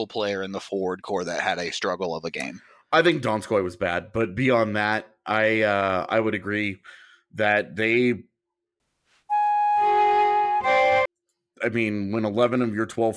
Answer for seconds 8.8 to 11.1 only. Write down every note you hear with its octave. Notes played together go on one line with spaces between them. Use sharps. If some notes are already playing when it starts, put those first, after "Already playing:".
G#5
F#4 G#4
C5 D5 G5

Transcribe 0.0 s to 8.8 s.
player in the forward core that had a struggle of a game. I think Donskoy was bad, but beyond that, I uh, I would agree that they